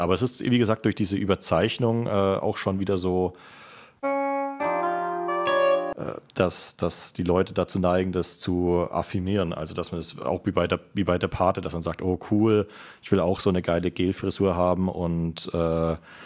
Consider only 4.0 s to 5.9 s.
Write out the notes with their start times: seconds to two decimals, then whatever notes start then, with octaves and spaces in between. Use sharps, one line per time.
4.03 C#4
4.60 F3 D4 D#4 G4
4.82 F4
5.28 D5
5.47 D4 C#5 D#5 B5